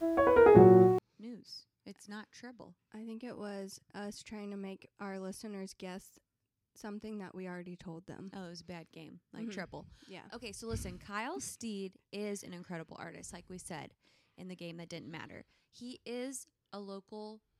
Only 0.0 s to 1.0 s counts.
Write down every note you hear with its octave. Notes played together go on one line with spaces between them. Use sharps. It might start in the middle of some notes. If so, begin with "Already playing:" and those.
Already playing: E4
C#5
B4
A#4
G#4
A#2 F#3 F#4